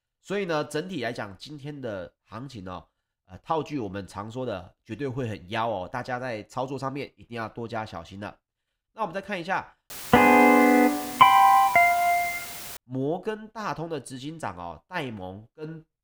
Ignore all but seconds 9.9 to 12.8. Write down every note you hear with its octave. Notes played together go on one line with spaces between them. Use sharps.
B3 D4 G#4 C5
G5 B5 C6
F5